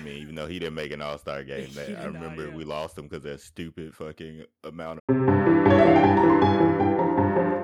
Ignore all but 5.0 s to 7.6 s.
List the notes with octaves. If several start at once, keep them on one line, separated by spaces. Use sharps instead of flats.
C3
G2
E3
G2 C#5
E5
E3 F5
G5
G2 G#5
A#5
E3
C6
G2 G#5
E3
G2 G5
F3 A#5
G2 A#5
F3